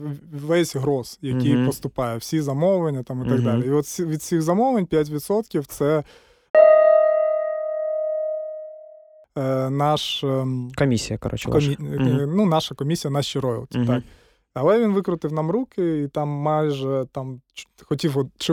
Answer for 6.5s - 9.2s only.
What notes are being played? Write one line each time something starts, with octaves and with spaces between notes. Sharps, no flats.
D#5 E5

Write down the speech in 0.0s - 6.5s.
весь гроз, який uh поступає, всі замовлення там і так uh далі. І от від всіх замовлень 5% це Е,